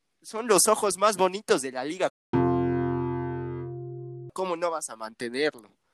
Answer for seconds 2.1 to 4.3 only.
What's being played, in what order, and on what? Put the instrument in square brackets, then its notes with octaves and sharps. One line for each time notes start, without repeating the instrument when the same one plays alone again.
[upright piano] F2 [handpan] C3 F4